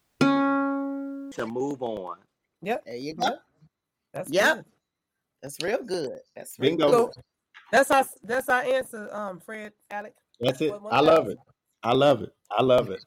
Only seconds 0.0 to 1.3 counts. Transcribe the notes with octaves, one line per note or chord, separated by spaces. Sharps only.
C#4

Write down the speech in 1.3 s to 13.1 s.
to move on. Yep. There you go. That's Yep. good. That's real good. That's real Bingo. good. That's our that's our answer, um, Fred, Alec. That's it. What- what I love it. I love it. I love it.